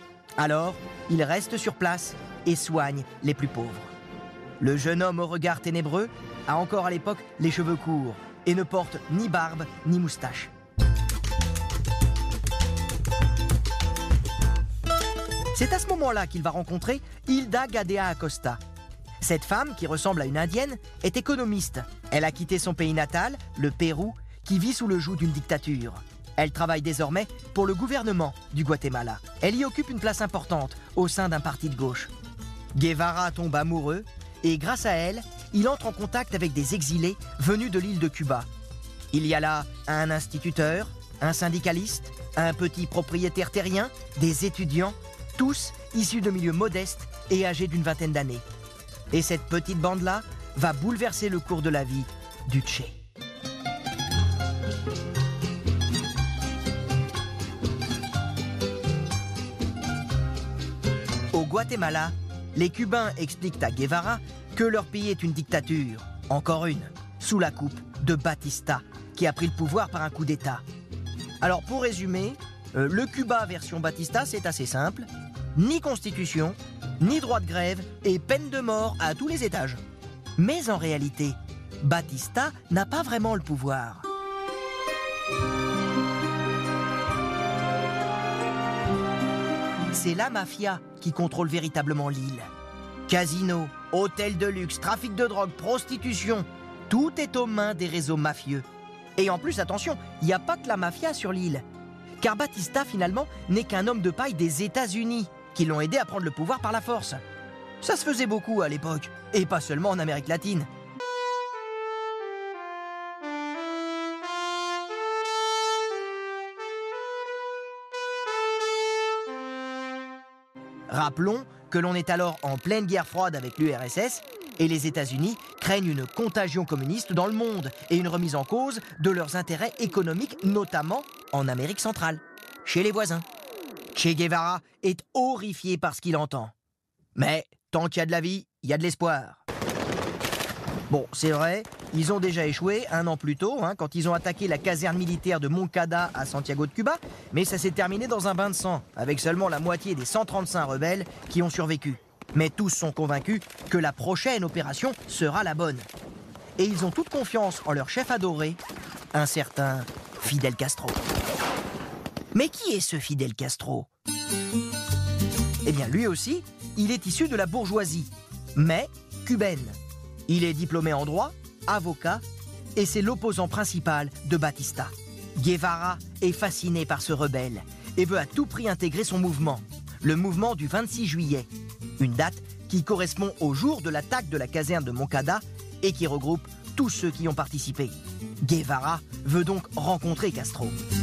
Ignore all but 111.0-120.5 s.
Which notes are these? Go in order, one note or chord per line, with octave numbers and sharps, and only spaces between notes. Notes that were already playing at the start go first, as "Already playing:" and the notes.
Already playing: B4
A4
G4
F4
D4
E4
F4
A4
A4
G4
A4
B4
B4
B4
A4
A4
C4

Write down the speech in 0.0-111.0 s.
Alors, il reste sur place et soigne les plus pauvres. Le jeune homme au regard ténébreux a encore à l'époque les cheveux courts et ne porte ni barbe ni moustache. C'est à ce moment-là qu'il va rencontrer Hilda Gadea Acosta, cette femme, qui ressemble à une indienne, est économiste. Elle a quitté son pays natal, le Pérou, qui vit sous le joug d'une dictature. Elle travaille désormais pour le gouvernement du Guatemala. Elle y occupe une place importante au sein d'un parti de gauche. Guevara tombe amoureux et grâce à elle, il entre en contact avec des exilés venus de l'île de Cuba. Il y a là un instituteur, un syndicaliste, un petit propriétaire terrien, des étudiants, tous issus de milieux modestes et âgés d'une vingtaine d'années. Et cette petite bande-là va bouleverser le cours de la vie du Tché. Au Guatemala, les Cubains expliquent à Guevara que leur pays est une dictature, encore une, sous la coupe de Batista, qui a pris le pouvoir par un coup d'État. Alors pour résumer, euh, le Cuba version Batista, c'est assez simple. Ni constitution, ni droit de grève et peine de mort à tous les étages. Mais en réalité, Batista n'a pas vraiment le pouvoir. C'est la mafia qui contrôle véritablement l'île. Casinos, Hôtels de luxe, trafic de drogue, prostitution, tout est aux mains des réseaux mafieux. Et en plus, attention, il n'y a pas que la mafia sur l'île. Car Batista, finalement, n'est qu'un homme de paille des États-Unis, qui l'ont aidé à prendre le pouvoir par la force. Ça se faisait beaucoup à l'époque, et pas seulement en Amérique latine.